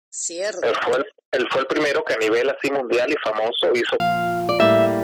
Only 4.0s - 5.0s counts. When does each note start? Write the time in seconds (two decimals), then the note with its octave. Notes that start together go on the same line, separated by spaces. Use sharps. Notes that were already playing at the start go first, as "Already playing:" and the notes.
Already playing: A#2 F3 F5
4.49 D5
4.60 A2 G3 A#3 E5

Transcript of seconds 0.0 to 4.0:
Cierto. Él fue, el, él fue el primero que a nivel así mundial y famoso hizo